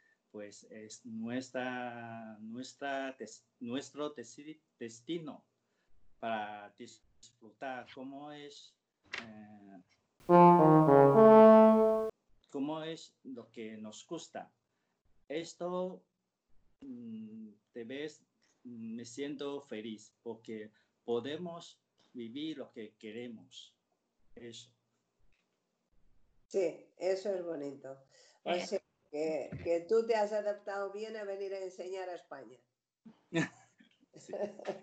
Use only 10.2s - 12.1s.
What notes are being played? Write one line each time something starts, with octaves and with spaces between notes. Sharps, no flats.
F3
D#3
C#3
A3